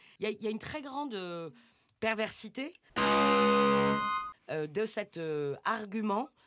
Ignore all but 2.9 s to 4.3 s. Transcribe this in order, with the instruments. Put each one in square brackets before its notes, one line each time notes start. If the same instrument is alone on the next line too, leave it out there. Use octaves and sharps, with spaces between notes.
[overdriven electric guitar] C#2 [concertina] C6 D#6 F#6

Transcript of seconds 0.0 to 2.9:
Il y, a, une très grande euh, perversité